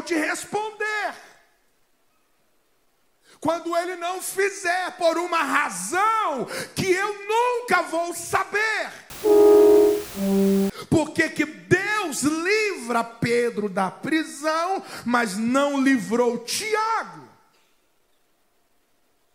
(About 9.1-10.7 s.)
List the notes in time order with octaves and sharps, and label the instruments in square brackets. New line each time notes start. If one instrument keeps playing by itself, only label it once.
[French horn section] D#4 E4 F#4 G#4
G3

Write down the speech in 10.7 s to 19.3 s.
Porque que Deus livra Pedro da prisão, mas não livrou Tiago.